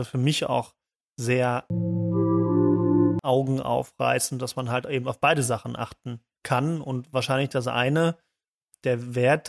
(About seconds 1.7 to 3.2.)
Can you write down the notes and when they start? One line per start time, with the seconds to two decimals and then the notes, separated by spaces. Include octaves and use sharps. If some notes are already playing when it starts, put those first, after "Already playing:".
Already playing: A2 F3
2.13 E4 G4
2.46 D4 F4
2.78 D4 F4